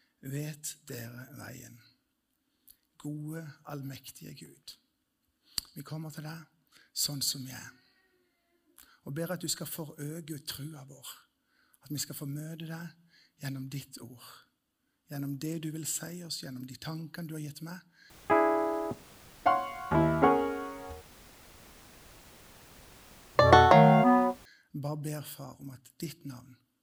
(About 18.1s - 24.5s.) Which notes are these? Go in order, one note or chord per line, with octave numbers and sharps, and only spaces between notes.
D4 E4 G#4
C#5 F5 F#5 C6 C#6
D#2 E4
C#4 G#4 A#4 C#5 F#5 C#6
F2 B2 D5
F#4 A4
D#3 F#3 A3 F5
B3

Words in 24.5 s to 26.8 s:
Bare ber, far, om at ditt navn